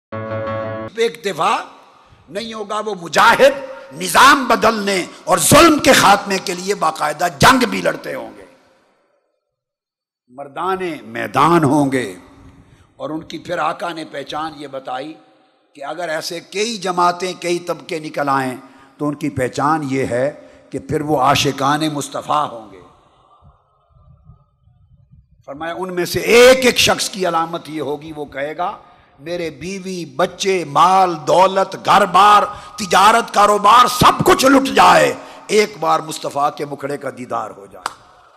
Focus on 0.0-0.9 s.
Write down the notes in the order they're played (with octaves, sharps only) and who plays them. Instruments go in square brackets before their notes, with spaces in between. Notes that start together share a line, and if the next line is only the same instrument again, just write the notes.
[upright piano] A2
A2
A2
A2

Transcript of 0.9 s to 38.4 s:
پہ اکتفا نہیں ہوگا۔ وہ مجاہد نظام بدلنے اور ظلم کے خاتمے کے لیے باقاعدہ جنگ بھی لڑتے ہوں گے۔ مردان میدان ہوں گے۔ اور ان کی پھر آقا نے پہچان یہ بتائی کہ اگر ایسے کئی جماعتیں، کئی طبقے نکل آئیں تو ان کی پہچان یہ ہے کہ پھر وہ عاشقان مصطفیٰ ہوں گے۔ فرمایا، ان میں سے ایک ایک شخص کی علامت یہ ہوگی، وہ کہے گا، میرے بیوی، بچے، مال، دولت گھر بار تجارت، کاروبار، سب کچھ لٹ جائے، ایک بار مصطفیٰ کے مکھڑے کا دیدار ہو جائے۔